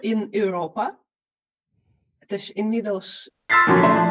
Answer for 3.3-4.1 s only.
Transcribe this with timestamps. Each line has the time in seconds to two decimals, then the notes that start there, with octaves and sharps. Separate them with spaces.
3.50 C6 E6 F6 A6 B6 C7
3.67 A#2 D3 F3 F#3 C#4
3.83 A3 D4 E5 C6
3.95 F3 D4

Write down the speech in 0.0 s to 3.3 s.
in Europa. Het is inmiddels